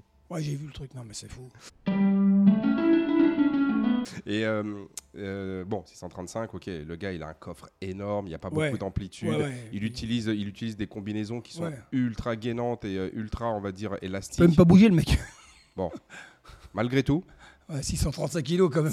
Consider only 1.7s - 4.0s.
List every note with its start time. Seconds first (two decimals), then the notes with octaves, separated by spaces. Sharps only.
1.87 G3
2.47 A3
2.63 C#4
2.78 E4
2.93 D4
3.09 E4
3.19 C#4
3.23 D4
3.39 C#4
3.54 C#4
3.69 A3
3.84 B3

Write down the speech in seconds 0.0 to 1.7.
Ouais, j'ai vu le truc. Non, mais c'est fou.